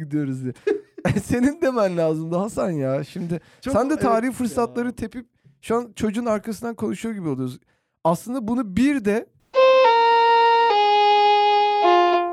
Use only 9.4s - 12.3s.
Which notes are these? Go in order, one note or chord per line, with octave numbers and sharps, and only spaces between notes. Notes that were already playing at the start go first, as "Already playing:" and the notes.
C5
A#4
G#4
F4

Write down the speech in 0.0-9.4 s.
gidiyoruz diye. Senin demen lazımdı Hasan ya. Şimdi Çok- sen de tarihi evet fırsatları ya. tepip şu an çocuğun arkasından konuşuyor gibi oluyoruz. Aslında bunu bir de